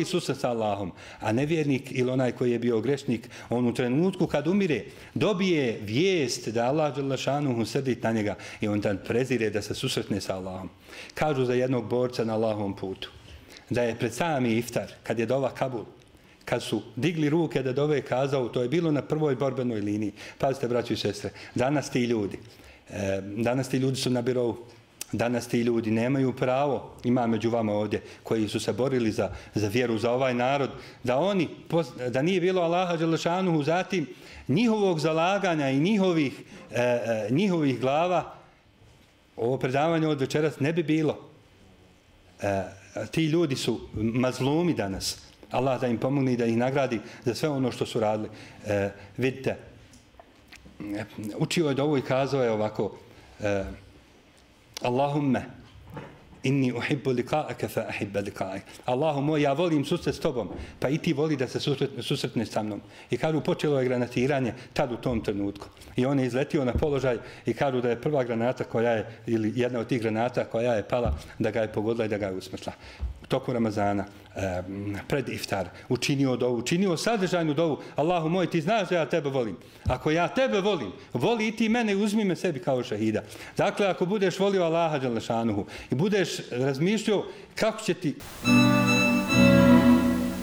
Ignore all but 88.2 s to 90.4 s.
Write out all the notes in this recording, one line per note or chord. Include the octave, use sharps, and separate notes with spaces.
B2 G3 B3 D4 E6
E6
E2 B2 F#3 C#4 E4 E6